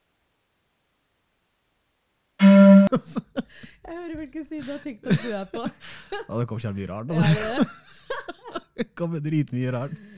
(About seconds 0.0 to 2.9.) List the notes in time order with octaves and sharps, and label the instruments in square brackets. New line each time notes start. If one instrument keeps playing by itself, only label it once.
[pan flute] G3